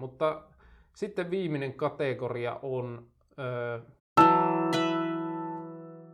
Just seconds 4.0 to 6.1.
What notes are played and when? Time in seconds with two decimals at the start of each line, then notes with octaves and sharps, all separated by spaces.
4.17 E3 F#3 A5 E6
4.73 B4 E5 B5